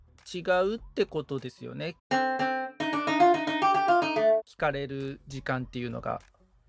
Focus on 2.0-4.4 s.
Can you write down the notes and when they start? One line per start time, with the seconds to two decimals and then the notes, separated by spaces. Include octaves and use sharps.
2.11 C4
2.39 C4
2.80 D#4
2.93 D4
3.07 D#4
3.20 F4
3.34 D#4
3.47 D#4
3.62 G4
3.74 G4
3.88 F4
4.02 D#4
4.16 A3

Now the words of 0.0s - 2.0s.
違うってことですよね。